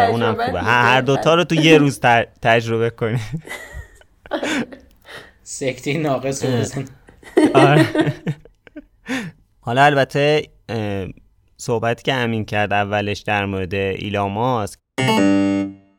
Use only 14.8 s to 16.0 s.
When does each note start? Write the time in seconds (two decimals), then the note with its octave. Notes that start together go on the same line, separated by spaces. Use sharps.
14.98 C3
15.08 A3
15.17 G2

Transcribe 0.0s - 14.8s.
اونم خوبه. هر دوتا رو تو یه روز تجربه کنی. سکتی ناقص رو بزن. آره. حالا البته صحبتی که امین کرد اولش در مورد ایلاماسک